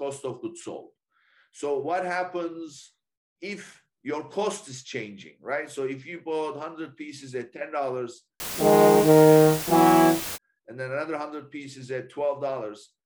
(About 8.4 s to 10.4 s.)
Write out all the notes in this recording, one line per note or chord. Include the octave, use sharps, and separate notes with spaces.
D#3 F3 G#3
D#3
E3 F#3 B3 E4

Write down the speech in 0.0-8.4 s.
cost of goods sold. So what happens if your cost is changing, right? So if you bought 100 pieces at $10